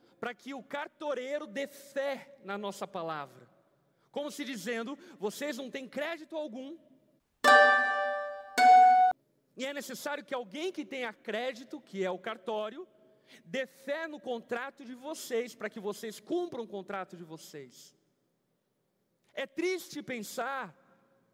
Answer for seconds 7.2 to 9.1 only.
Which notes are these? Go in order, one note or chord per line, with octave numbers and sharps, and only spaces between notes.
D5 G5
F#5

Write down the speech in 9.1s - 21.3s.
e é necessário que alguém que tenha crédito, que é o cartório, dê fé no contrato de vocês, para que vocês cumpram o contrato de vocês. É triste pensar